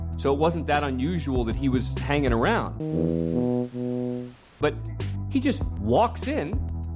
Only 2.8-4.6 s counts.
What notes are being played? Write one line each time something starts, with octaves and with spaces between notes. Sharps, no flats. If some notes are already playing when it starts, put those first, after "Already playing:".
Already playing: D#3
E2
B2
B2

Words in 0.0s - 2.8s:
so it wasn't that unusual that he was hanging around.